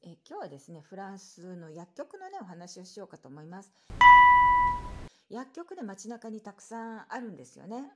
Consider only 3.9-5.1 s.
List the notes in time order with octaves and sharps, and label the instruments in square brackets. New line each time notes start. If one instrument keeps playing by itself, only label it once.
[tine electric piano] B5